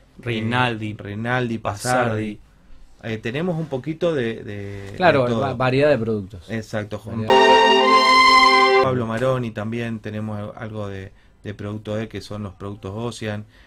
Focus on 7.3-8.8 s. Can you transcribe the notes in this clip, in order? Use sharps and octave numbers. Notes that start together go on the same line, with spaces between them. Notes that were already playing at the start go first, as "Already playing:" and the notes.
Already playing: A3 C4 G4 A#5
C6
C4 G4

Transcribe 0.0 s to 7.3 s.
Rinaldi, eh, Rinaldi, Pasardi. Eh, tenemos un poquito de, de- Claro, de variedad de productos. Exacto, Juan Variedad.